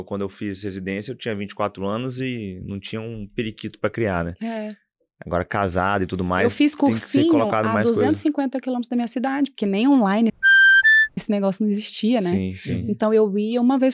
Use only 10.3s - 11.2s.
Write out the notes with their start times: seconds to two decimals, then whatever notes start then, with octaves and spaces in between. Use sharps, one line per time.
10.43 G6
10.84 A6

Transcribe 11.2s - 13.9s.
esse negócio não existia, né? Sim, sim. Então eu ia uma vez